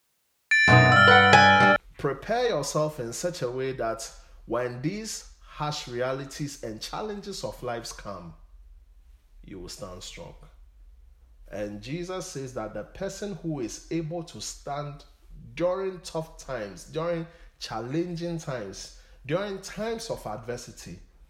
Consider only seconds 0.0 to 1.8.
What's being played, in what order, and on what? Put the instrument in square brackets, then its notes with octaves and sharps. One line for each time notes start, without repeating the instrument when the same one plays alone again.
[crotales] A6 D7
[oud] F#2 B2 B3 [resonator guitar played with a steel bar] G#3 D#4
[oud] G2 [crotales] E6 F6
[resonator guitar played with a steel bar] B4 F#5
[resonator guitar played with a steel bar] B4 D5 [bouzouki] G#5
[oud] G3 D4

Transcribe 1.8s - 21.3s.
prepare yourself in such a way that when these harsh realities and challenges of lives come, you will stand strong. And Jesus says that the person who is able to stand during tough times, during challenging times, during times of adversity,